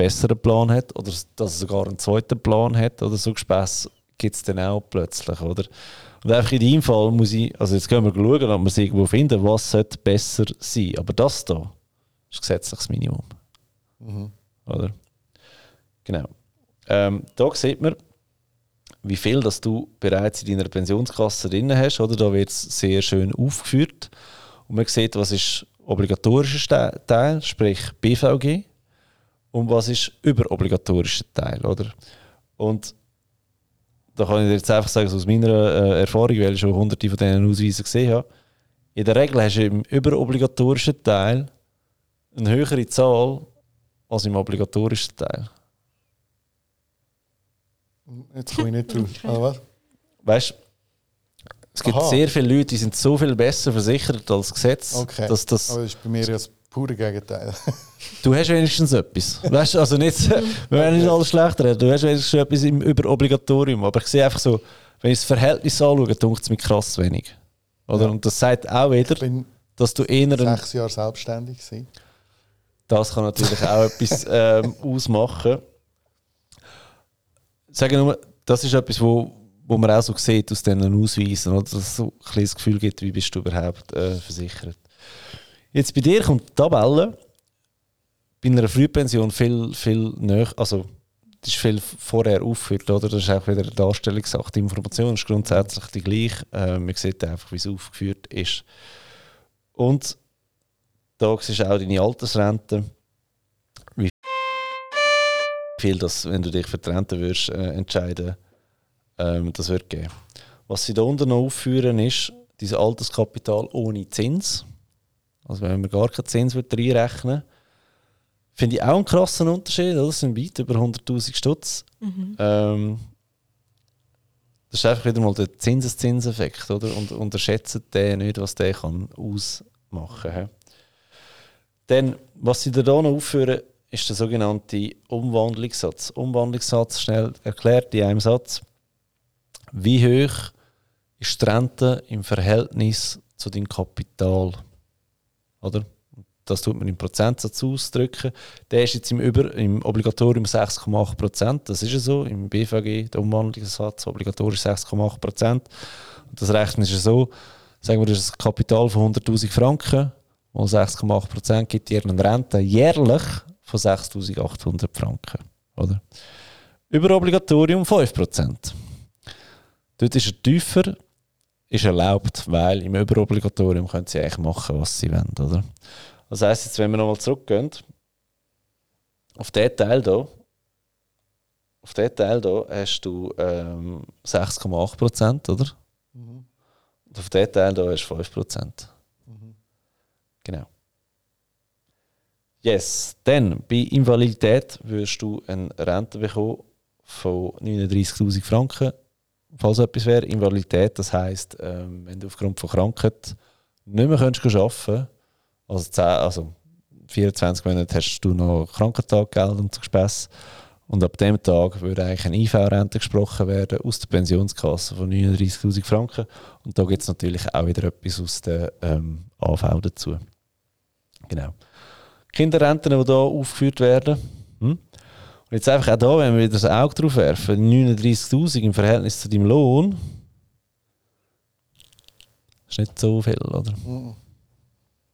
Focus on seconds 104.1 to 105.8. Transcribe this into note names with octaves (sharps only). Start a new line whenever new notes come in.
C5
D5